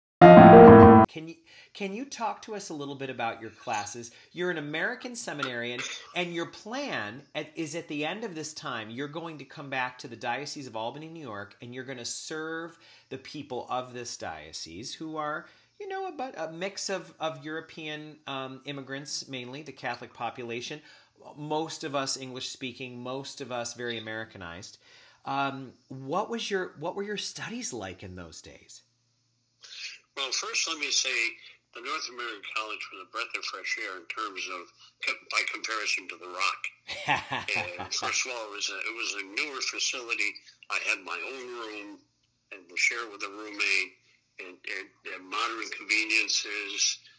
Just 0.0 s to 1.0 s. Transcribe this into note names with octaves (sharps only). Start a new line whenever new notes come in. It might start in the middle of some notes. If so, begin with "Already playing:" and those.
F3 D#5 F5
A2
A#3
A2
A2